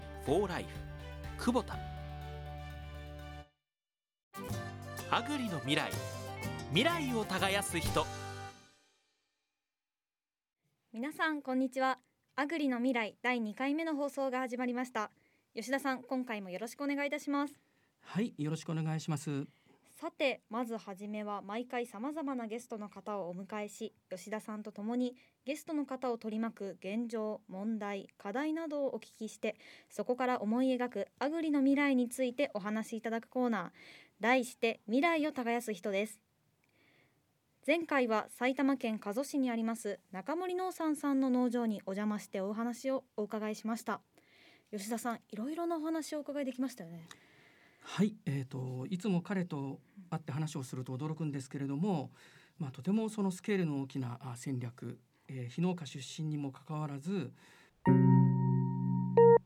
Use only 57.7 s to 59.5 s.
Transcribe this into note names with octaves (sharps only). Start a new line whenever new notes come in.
C3 F#3 A#5
A#4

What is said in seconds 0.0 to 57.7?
For Life 久保田。アグリの未来未来を耕す人。皆さんこんにちは。アグリの未来第2回目の放送が始まりました。吉田さん今回もよろしくお願いいたします。はい、よろしくお願いします。さてまずはじめは毎回さまざまなゲストの方をお迎えし吉田さんと共にゲストの方を取り巻く現状問題課題などをお聞きしてそこから思い描くアグリの未来についてお話しいただくコーナー。題して未来を耕す人です前回は埼玉県加須市にあります中森農産さんの農場にお邪魔してお話をお伺いしました。吉田さんいろいろなお話をお伺いできましたよね。はい、えー、といつも彼と会って話をすると驚くんですけれども、まあ、とてもそのスケールの大きな戦略、えー、非農家出身にもかかわらず、